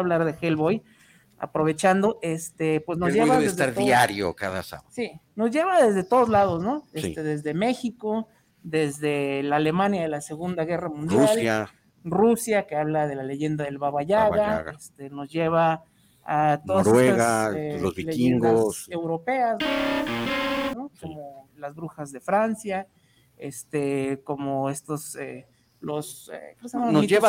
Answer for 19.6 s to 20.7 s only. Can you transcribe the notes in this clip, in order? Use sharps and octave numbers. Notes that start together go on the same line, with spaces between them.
C#4 D#4
A#2
C4 C#4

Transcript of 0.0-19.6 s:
hablar de Hellboy, aprovechando, este, pues nos lleva debe desde estar todo- diario cada sábado. Sí, nos lleva desde todos lados, ¿no? Sí. Este, Desde México, desde la Alemania de la Segunda Guerra Mundial, Rusia, Rusia, que habla de la leyenda del Baba Yaga, Baba Yaga. este, nos lleva a todas Noruega, estas, eh, los vikingos. europeas,